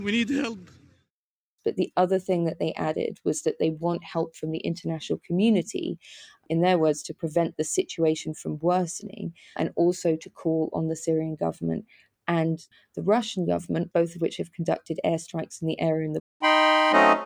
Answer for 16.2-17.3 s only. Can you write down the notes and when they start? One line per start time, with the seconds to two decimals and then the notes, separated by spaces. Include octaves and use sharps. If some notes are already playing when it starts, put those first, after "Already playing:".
16.43 D#4 G5 B5 C6
16.93 F#3 A3 C4 C#4 D#4 D#5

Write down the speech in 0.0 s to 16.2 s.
We need help. But the other thing that they added was that they want help from the international community, in their words, to prevent the situation from worsening and also to call on the Syrian government and the Russian government, both of which have conducted airstrikes in the area in the